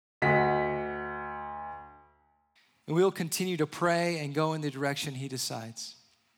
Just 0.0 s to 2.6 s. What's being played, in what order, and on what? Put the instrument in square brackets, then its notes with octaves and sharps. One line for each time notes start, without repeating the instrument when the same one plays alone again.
[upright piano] D2 D#5 F#5 B6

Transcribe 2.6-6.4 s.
And we will continue to pray and go in the direction he decides.